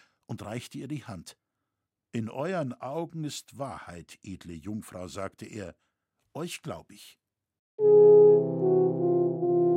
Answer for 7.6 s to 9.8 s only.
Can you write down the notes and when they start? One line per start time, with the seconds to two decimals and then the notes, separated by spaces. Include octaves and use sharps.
7.80 C3 E3 G#4
8.60 F#4
9.00 F4
9.39 C3 E3 F4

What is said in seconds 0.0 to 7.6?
und reichte ihr die Hand. In euren Augen ist Wahrheit, edle Jungfrau, sagte er. Euch glaub ich.